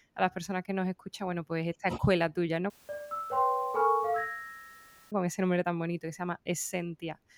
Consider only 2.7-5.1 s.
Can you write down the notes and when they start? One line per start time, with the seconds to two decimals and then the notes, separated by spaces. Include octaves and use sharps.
2.89 D5
3.11 E6
3.30 B4 C#5 G5 C6
3.74 A4 A#4 G#5 B5 C#6 F6
4.02 A4 F5
4.14 E6 G#6 A#6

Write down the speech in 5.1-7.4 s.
Con ese nombre tan bonito que se llama Essentia,